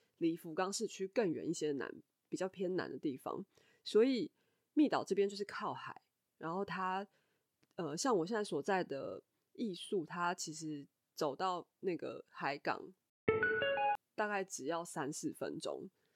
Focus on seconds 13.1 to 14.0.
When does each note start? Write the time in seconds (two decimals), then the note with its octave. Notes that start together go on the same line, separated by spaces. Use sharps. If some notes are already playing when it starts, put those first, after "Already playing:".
13.29 A4
13.43 F#6
13.62 C#5
13.77 G#5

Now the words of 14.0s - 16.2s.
大概只要三四分钟